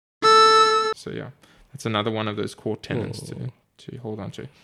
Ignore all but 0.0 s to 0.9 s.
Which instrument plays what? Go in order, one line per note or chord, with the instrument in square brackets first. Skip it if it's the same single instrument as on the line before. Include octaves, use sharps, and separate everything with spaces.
[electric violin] A4 E6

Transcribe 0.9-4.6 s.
So yeah, that's another one of those core tenets to to hold on to.